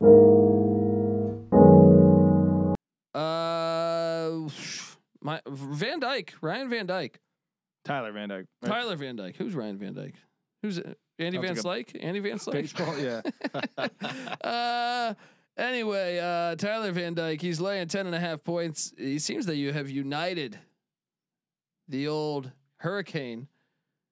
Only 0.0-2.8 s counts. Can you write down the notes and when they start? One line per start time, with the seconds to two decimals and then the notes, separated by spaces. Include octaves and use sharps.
0.01 G#2 E3 A#3 E4 A#4
1.52 F#2 D#3 G#3 B3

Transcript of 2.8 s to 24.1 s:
Uh, my Van Dyke, Ryan Van Dyke, Tyler Van Dyke. Right? Tyler Van Dyke. Who's Ryan Van Dyke? Who's it? Andy Van Slyke? Andy Van Slyke. Baseball, yeah. uh anyway, uh Tyler Van Dyke, he's laying 10 and a half points. He seems that you have united the old hurricane.